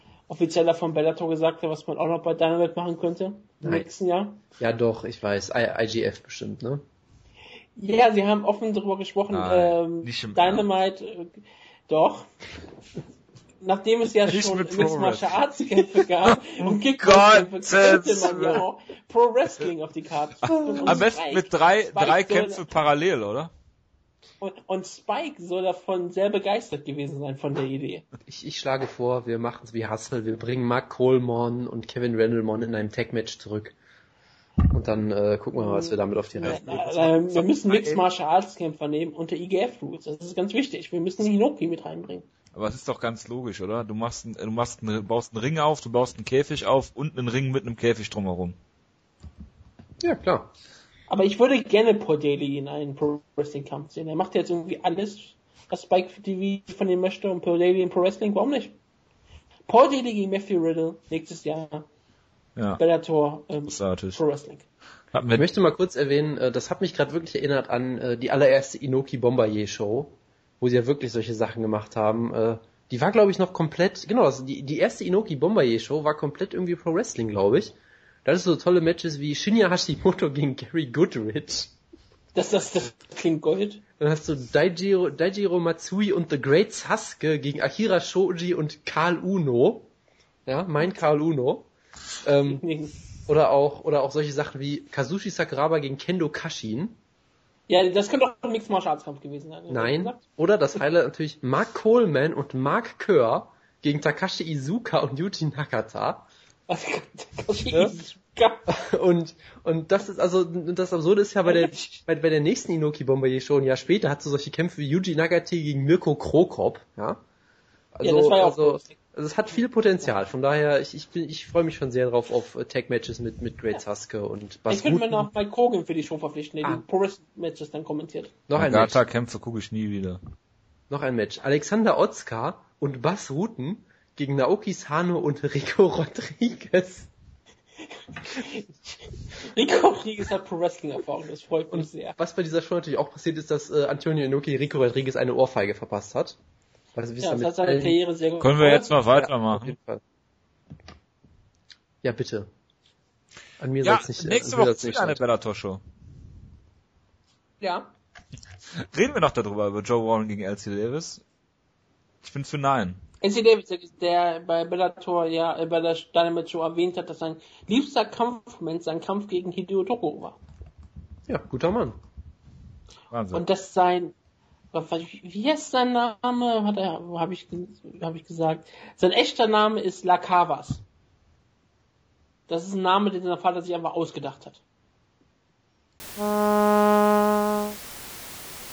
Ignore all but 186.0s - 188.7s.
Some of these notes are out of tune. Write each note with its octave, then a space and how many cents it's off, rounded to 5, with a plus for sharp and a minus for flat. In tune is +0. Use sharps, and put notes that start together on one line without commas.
G#3 +10